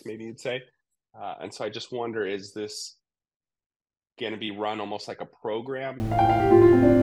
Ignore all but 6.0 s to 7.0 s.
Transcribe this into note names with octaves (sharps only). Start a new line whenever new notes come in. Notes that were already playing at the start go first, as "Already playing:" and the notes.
Already playing: A2
F5
G5
F5
G4
A2 F4
F4
C4
D4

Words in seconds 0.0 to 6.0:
maybe you'd say. Uh, and so I just wonder is this going to be run almost like a program